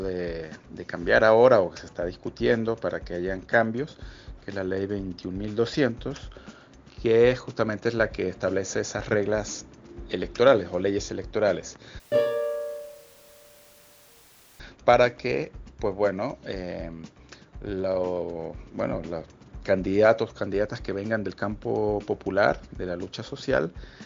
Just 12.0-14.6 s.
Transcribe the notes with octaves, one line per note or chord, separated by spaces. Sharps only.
A#4 C#5 D5